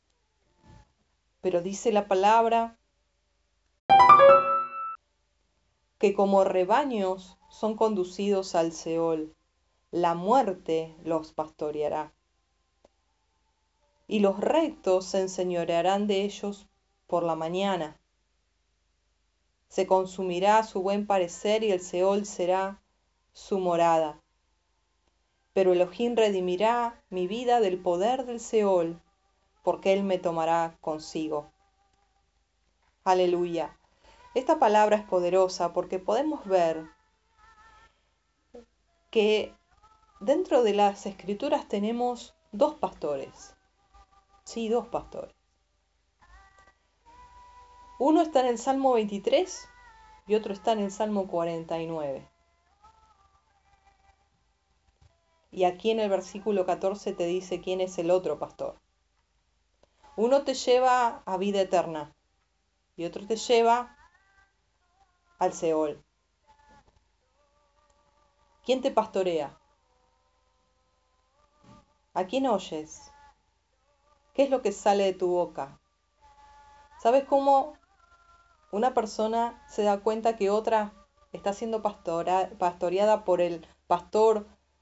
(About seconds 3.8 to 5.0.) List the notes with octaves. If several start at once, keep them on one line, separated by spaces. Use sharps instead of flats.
G5
B5
D6
C#5
E6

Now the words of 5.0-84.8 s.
que como rebaños son conducidos al Seol, la muerte los pastoreará. Y los rectos se enseñorearán de ellos por la mañana se consumirá su buen parecer y el Seol será su morada. Pero Elohim redimirá mi vida del poder del Seol, porque Él me tomará consigo. Aleluya. Esta palabra es poderosa porque podemos ver que dentro de las escrituras tenemos dos pastores. Sí, dos pastores. Uno está en el Salmo 23 y otro está en el Salmo 49. Y aquí en el versículo 14 te dice quién es el otro pastor. Uno te lleva a vida eterna y otro te lleva al Seol. ¿Quién te pastorea? ¿A quién oyes? ¿Qué es lo que sale de tu boca? ¿Sabes cómo una persona se da cuenta que otra está siendo pastoreada por el pastor